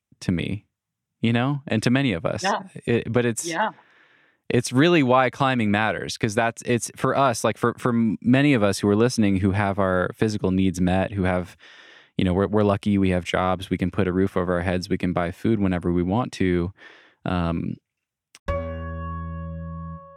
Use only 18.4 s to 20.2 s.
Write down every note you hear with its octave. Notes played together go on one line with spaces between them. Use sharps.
E2 C#5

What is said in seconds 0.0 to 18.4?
to me you know, and to many of us. Yeah. It, but it's yeah. It's really why climbing matters because that's it's for us like for for many of us who are listening who have our physical needs met who have you know we're we're lucky we have jobs we can put a roof over our heads we can buy food whenever we want to um,